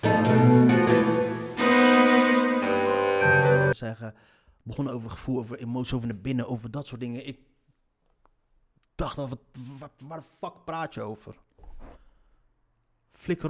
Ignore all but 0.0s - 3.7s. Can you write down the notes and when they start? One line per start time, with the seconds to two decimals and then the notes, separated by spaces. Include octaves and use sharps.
0.03 F3 A3 D#4
0.25 B2 A3
0.69 F3 F#4
0.87 E3 A3
1.57 A#3 B3 D#4 B4 C5
2.62 G2 B5 F#6 G6
2.83 C5 C6 F#6
3.20 F#2 C#3 A5 G6 D7
3.42 G4 B4 D5 A#5